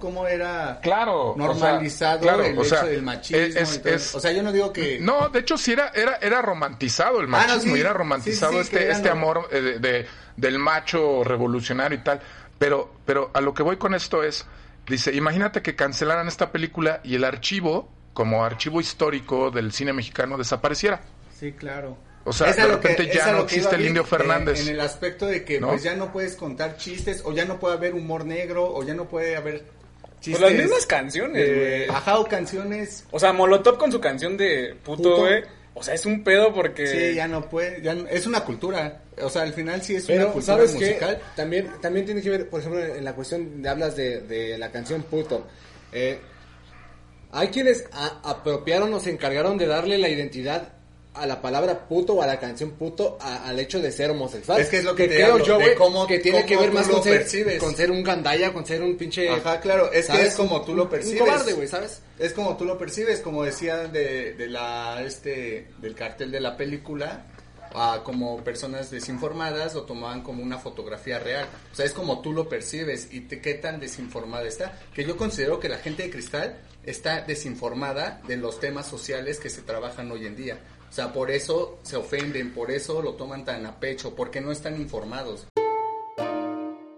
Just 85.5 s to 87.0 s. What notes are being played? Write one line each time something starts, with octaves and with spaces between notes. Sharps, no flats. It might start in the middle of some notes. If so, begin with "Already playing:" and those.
A4
D#4 F4 D5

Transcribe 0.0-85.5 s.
Cómo era Claro, o sea, normalizado claro, el o sea, hecho del machismo. es- y todo. es- o sea, yo no digo que... No, de hecho sí era, era, era romantizado el Ah, no, machismo, sí. y era romantizado Sí, sí, este, este no- amor eh, de, de- del macho revolucionario y tal. Pero, pero a lo que voy con esto es, dice, imagínate que cancelaran esta película y el archivo, como archivo histórico del cine mexicano, desapareciera. Sí, claro. O sea, de que- repente ya no existe el a Indio Fernández. en el aspecto de que ¿No? pues ya no puedes contar chistes o ya no puede haber humor negro o ya no puede haber Pues chistes. las mismas canciones, güey. ajá, o canciones. O sea, Molotov con su canción de puto, güey. O sea, es un pedo porque... Sí, ya no puede, ya no- es una cultura. O sea, al final sí es una cultura ¿sabes qué? musical. También, también tiene que ver, por ejemplo, en la cuestión de hablas de, de la canción Puto. Eh, hay quienes a- apropiaron o se encargaron de darle la identidad a la palabra puto o a la canción puto a- al hecho de ser homosexual. Es que es lo que te creo hablo, yo, güey, que tiene cómo que ver más con ser, percibes. con ser un gandalla, con ser un pinche... Ajá, claro, es que es como tú lo percibes. Un cobarde, güey, ¿sabes? Es como tú lo percibes, como decía de, de la este del cartel de la película, a como personas desinformadas lo tomaban como una fotografía real. O sea, es como tú lo percibes y te, qué tan desinformada está. Que yo considero que la gente de cristal está desinformada de los temas sociales que se trabajan hoy en día. O sea, por eso se ofenden, por eso lo toman tan a pecho, porque no están informados.